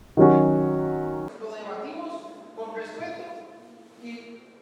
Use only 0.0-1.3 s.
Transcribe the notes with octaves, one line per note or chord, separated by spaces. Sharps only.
D#3 F#3 C#4 F#4